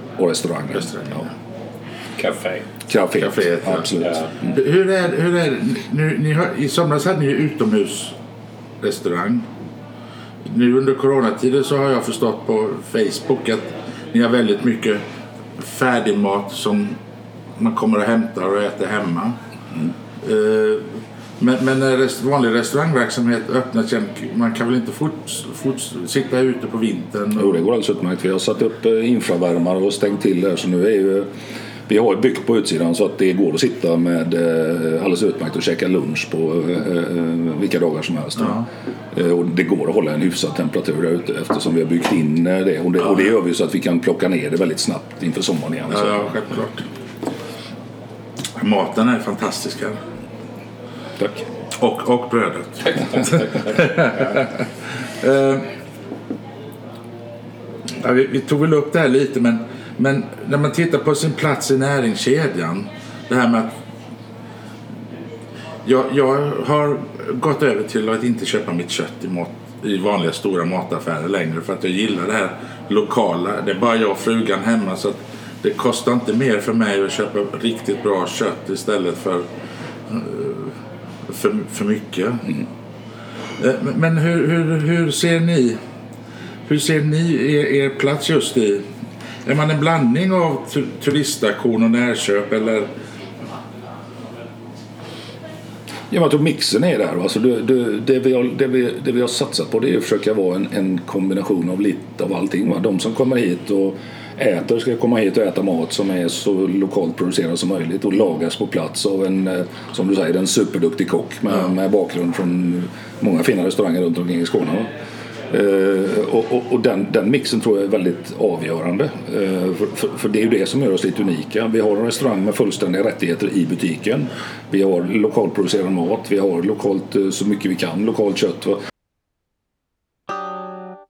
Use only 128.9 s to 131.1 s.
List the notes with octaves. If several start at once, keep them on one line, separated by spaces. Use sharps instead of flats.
F#3 D4 G4 D#6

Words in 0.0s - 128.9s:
och restaurangen. Restaurangen, Ja. Café. Caféet, Caféet, ja. absolut. Ja. Hur är, hur är nu, ni har, I somras hade ni ju utomhusrestaurang. Nu under coronatiden så har jag förstått på Facebook att ni har väldigt mycket färdigmat som man kommer och hämtar och äter hemma. Eh, Men, men när rest, vanlig restaurangverksamhet öppnar, sen- man kan väl inte fort, fort sitta ute på vintern? Jo, det går alldeles utmärkt. Vi har satt upp eh, infravärmare och stängt till där så nu är ju vi har byggt på utsidan så att det går att sitta med eh, alldeles utmärkt och käka lunch på eh, eh, vilka dagar som helst. Eh, Och det går att hålla en hyfsad temperatur där ute eftersom vi har byggt in det. Och det, och det gör vi så att vi kan plocka ner det väldigt snabbt inför sommaren igen. Ja, ja, självklart. Maten är fantastisk här. Tack. Och, och brödet. Eh, ja, vi, vi tog väl upp det här lite, men, men när man tittar på sin plats i näringskedjan. Det här med att jag, jag har gått över till att inte köpa mitt kött i, mat, i vanliga stora mataffärer längre för att jag gillar det här lokala. Det är bara jag och frugan hemma så det kostar inte mer för mig att köpa riktigt bra kött istället för eh, för, för mycket. Eh, Men hur, hur, hur ser ni hur ser ni er, er plats just i? Är man en blandning av tu- turiststation och närköp eller? Ja, jag tror mixen är där. Alltså det, det, det, vi har, det, vi, det vi har satsat på det är att försöka vara en, en kombination av lite av allting. Va? De som kommer hit och äter ska komma hit och äta mat som är så lokalt producerad som möjligt och lagas på plats av en, eh, som du säger, en superduktig kock med, med bakgrund från många fina restauranger runt omkring i Skåne. va? Eh, och och, och den, den mixen tror jag är väldigt avgörande. Eh, för, för, för det är ju det som gör oss lite unika. Vi har en restaurang med fullständiga rättigheter i butiken. Vi har lokalproducerad mat. Vi har lokalt eh, så mycket vi kan, lokalt kött.